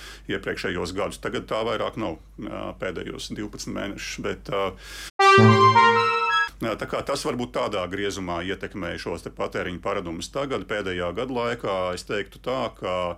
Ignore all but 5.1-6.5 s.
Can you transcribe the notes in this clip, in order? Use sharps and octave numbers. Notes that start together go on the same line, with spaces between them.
G4
A2
C6
A#4
E6
G#6